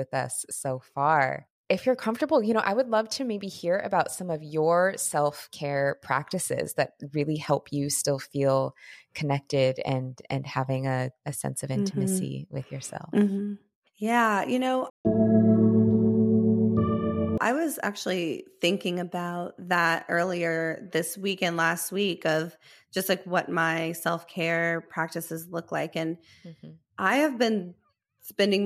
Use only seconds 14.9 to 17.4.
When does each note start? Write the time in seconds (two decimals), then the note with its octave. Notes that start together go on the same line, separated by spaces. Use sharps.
15.05 A2 F#3 A3 E4
15.91 A2 F#3 A3
16.77 F#2 E3 A3 D5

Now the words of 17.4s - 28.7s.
I was actually thinking about that earlier this week and last week of just like what my self care practices look like. And Mhm. I have been spending